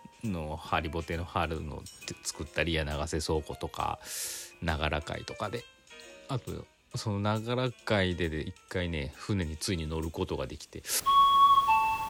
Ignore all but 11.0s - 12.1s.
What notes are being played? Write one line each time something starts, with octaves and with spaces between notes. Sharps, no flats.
C#6
A5